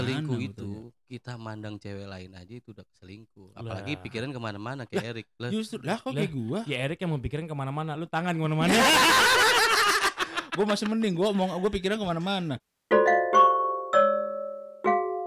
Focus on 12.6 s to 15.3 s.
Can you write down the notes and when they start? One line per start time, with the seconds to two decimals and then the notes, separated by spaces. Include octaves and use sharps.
12.91 F4 F#4 A4 C5 D5
13.06 D#5 F5
13.33 G4 C5 C#6
13.93 C#5 D5 E6
14.84 F#4 G#4 F5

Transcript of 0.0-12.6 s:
Selingkuh betulnya? itu kita mandang cewek lain aja itu udah selingkuh. Apalagi Lah. pikiran ke mana-mana kayak Erik. Lah, Justru lah kok Lah. kayak gua. Ya Erik yang mau pikirin ke mana-mana, lu tangan ke mana-mana. Gue masih mending gue mau gue pikiran ke mana-mana.